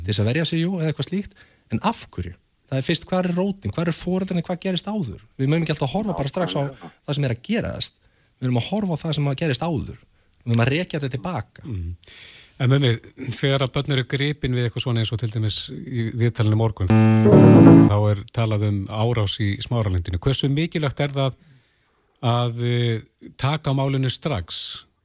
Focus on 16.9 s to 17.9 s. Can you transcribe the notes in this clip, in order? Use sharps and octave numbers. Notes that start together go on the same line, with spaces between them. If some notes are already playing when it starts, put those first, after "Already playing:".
Already playing: A2
G#3
A2 D3 F#3
D3 F#3
C#3 E3
C#3 E3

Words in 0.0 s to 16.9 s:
þess að verja sig jú eða eitthvað slíkt, en af hverju? Það er fyrst hvað er róting, hvað er fóröldinni, hvað gerist áður? Við mögum ekki alltaf að horfa bara strax á það sem er að gerast, við að að. En mig, þegar að börn eru gripin við eitthvað svona eins og til dæmis í viðtalinu morgun,